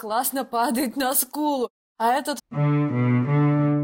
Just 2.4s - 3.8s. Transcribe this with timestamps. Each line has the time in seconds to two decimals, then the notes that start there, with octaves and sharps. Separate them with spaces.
2.55 D3
2.92 B2
3.30 D3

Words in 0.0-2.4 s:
классно падает на скулу. А этот